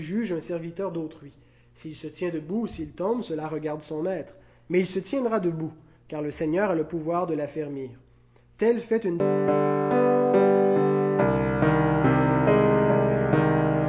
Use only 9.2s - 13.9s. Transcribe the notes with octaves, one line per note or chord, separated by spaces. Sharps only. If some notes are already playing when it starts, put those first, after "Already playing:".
Already playing: D3 G3 B3
D3
B3
G3
D3
C2
D#3
C3
G#3
C2
D#3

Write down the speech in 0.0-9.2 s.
juges un serviteur d'autrui? S'il se tient debout ou s'il tombe, cela regarde son maître. Mais il se tiendra debout, car le Seigneur a le pouvoir de l'affermir. Tel fait une